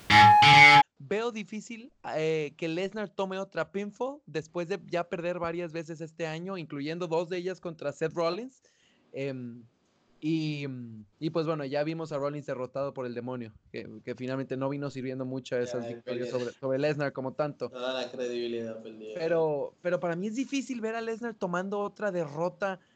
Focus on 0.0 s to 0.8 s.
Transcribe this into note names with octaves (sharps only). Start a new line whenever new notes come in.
G#2 G#5
D3
D3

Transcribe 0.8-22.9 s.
veo difícil eh, que Lesnar tome otra pinfall después de ya perder varias veces este año, incluyendo dos de ellas contra Seth Rollins. Em, y, pues bueno, ya vimos a Rollins derrotado por el demonio, que, finalmente no vino sirviendo mucho a esas victorias sobre, sobre, Lesnar como tanto. Toda la credibilidad Pero, pero para mí es difícil ver a Lesnar tomando otra derrota